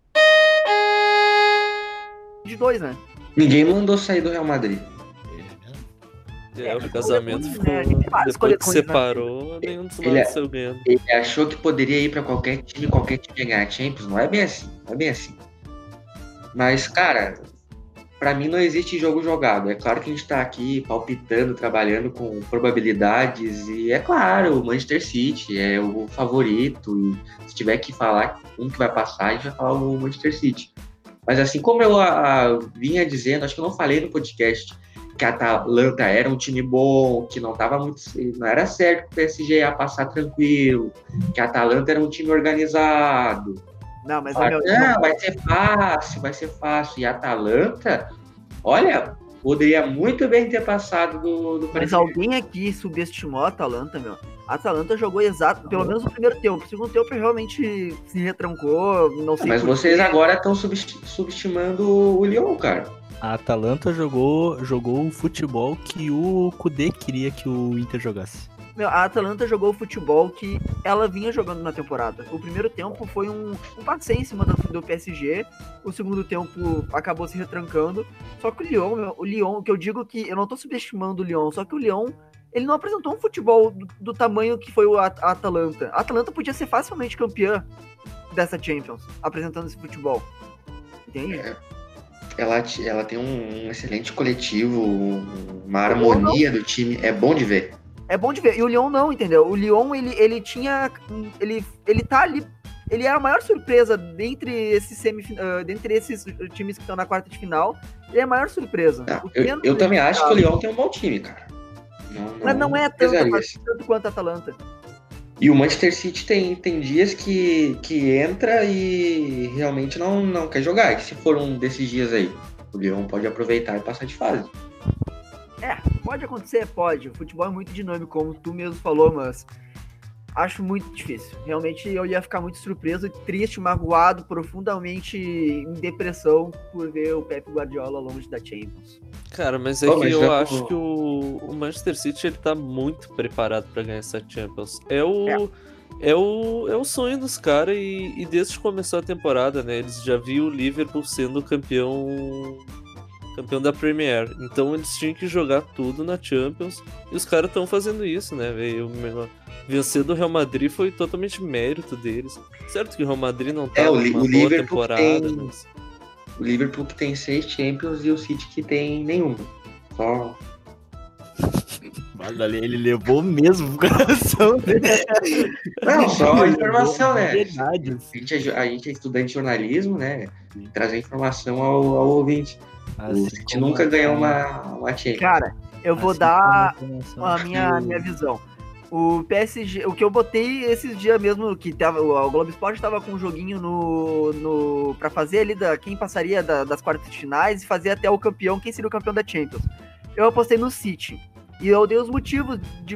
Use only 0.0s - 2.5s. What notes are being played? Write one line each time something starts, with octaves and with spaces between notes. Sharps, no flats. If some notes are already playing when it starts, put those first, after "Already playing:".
D#5
G#4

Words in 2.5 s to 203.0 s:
de dois, né? Ninguém mandou sair do Real Madrid. É, o casamento ficou. Né? Depois que separou, nenhum dos lados saiu ganhando. Ele achou que poderia ir pra qualquer time, qualquer time ganhar Champions. Não é bem assim. Não é bem assim. Mas, cara, para mim não existe jogo jogado. É claro que a gente tá aqui palpitando, trabalhando com probabilidades. E é claro, o Manchester City é o favorito. E se tiver que falar um que vai passar, a gente vai falar o Manchester City. Mas assim como eu a, a, vinha dizendo, acho que eu não falei no podcast que a Atalanta era um time bom, que não tava muito. não era certo o PSG ia passar tranquilo, que a Atalanta era um time organizado. Não, mas ah, é meu... não, vai ser fácil, vai ser fácil. E a Atalanta, olha, poderia muito bem ter passado do, do Mas alguém aqui subestimou a Atalanta, meu. A Atalanta jogou exato, pelo menos no primeiro tempo. O segundo tempo realmente se retrancou, não sei. Mas vocês agora estão subestimando o Lyon, cara. A Atalanta jogou, jogou o futebol que o Kudê queria que o Inter jogasse. Meu, a Atalanta jogou o futebol que ela vinha jogando na temporada. O primeiro tempo foi um, um passeio em cima do, do, PSG. O segundo tempo acabou se retrancando. Só que o Lyon, meu, o Lyon, que eu digo que eu não tô subestimando o Lyon, só que o Lyon ele não apresentou um futebol do, do tamanho que foi o a, a Atalanta. A Atalanta podia ser facilmente campeã dessa Champions, apresentando esse futebol. Entende? É ela, ela tem um, um excelente coletivo, uma harmonia do time. É bom de ver. É bom de ver. E o Lyon não, entendeu? O Lyon, ele, ele tinha. Ele, ele tá ali. Ele é a maior surpresa dentre esses, semif... Uh, dentre esses times que estão na quarta de final. Ele é a maior surpresa. Ah, eu, eu também acho que o Lyon tem um bom time, cara. Não, não, Mas não é tanto, tanto quanto a Atalanta. E o Manchester City tem, tem dias que, que entra e realmente não, não quer jogar. E se for um desses dias aí, o Leão pode aproveitar e passar de fase. É, pode acontecer, pode. O futebol é muito dinâmico, como tu mesmo falou, mas acho muito difícil. Realmente eu ia ficar muito surpreso, triste, magoado, profundamente em depressão por ver o Pep Guardiola longe da Champions. Cara, mas é que mas eu acho que o, o, Manchester City ele tá muito preparado para ganhar essa Champions. É o é. É o, é o sonho dos caras e, e desde que começou a temporada, né? Eles já viram o Liverpool sendo campeão campeão da Premier. Então eles tinham que jogar tudo na Champions. E os caras estão fazendo isso, né? Veio vencer do Real Madrid foi totalmente mérito deles. Certo que o Real Madrid não tá é, o, o boa temporada, tem, mas... O Liverpool que tem seis Champions e o City que tem nenhum. Só. Ali, ele levou mesmo o coração dele. Não, só informação, né? Verdade. A gente, é, a gente é estudante de jornalismo, né? Trazer informação ao, ao ouvinte. Assim o City nunca ganhou uma, uma Champions. Cara, eu vou assim dar a minha, minha visão. O PSG, o que eu botei esses dias mesmo, que tava, o Globo Esporte tava com um joguinho no, no para fazer ali da quem passaria da, das quartas de finais e fazer até o campeão, quem seria o campeão da Champions. Eu apostei no City. E eu dei os motivos de